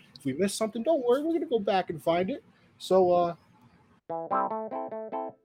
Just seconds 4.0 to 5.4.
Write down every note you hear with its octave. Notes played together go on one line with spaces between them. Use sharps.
E3
G3 C4 E4 A4
A3
C4 E4 A4
A3
C4 E4 A4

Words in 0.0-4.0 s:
if we miss something, don't worry. We're gonna go back and find it. So uh